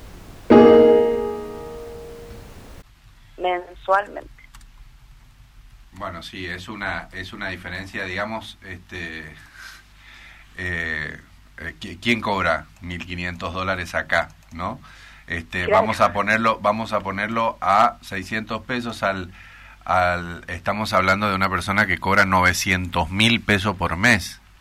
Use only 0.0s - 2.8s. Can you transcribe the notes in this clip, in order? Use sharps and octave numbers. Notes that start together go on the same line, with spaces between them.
A#3 D#4 G#4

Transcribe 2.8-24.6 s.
Mensualmente. Bueno, sí, es una, es una diferencia, digamos, este, eh, eh ¿quién cobra 1.500 dólares acá, no? Este, vamos a ponerlo, vamos a ponerlo a 600 pesos al, al, estamos hablando de una persona que cobra 900 mil pesos por mes.